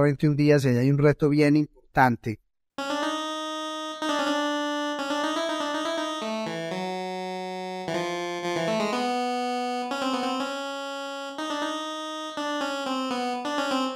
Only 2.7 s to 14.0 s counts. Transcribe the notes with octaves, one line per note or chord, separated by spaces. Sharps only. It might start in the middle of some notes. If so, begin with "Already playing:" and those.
C#4
D4
D#4
D#4
D4
C#4
D4
C#4
D4
D#4
E4
D#4
D4
D#4
E4
D#4
A3
E3
F#3
E3
F3
F3
E3
A3
G#3
B3
C#4
C4
B3
C4
C#4
D#4
D4
D#4
D4
C#4
C4
B3
D4
C#4
C4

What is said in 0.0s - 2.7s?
a 21 días y hay un reto bien importante